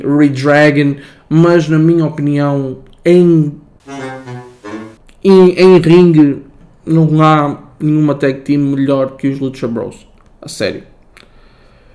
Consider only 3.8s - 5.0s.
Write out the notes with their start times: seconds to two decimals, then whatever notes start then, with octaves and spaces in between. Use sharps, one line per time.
3.88 C#3
3.99 C3
4.25 B2
4.64 G#2
4.70 A2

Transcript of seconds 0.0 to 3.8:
Redragon, mas na minha opinião, em,